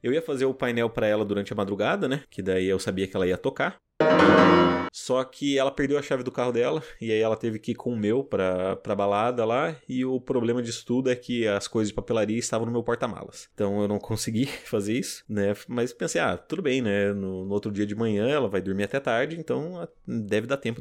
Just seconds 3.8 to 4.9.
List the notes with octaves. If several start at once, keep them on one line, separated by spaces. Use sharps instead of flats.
D#3
F2
G2
D#3
F2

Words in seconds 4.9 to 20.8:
Só que ela perdeu a chave do carro dela e aí ela teve que ir com o meu pra, pra balada lá. E o problema disso tudo é que as coisas de papelaria estavam no meu porta-malas. Então eu não consegui fazer isso, né? Mas pensei, ah, tudo bem, né? No, no, outro dia de manhã ela vai dormir até tarde, então deve dar tempo